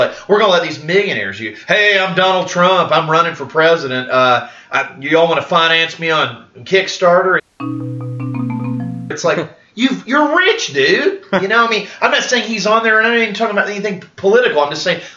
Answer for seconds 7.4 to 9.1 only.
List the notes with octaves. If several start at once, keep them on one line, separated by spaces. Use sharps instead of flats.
B2 C#4 D#4
B2
B2
B2 C4 D4
A#3 C4
B2
A3 B3
B2
A#3 C4
F3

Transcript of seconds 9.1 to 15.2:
It's like. You, you're rich, dude. You know, I mean, I'm not saying he's on there, and I'm not even talking about anything political. I'm just saying,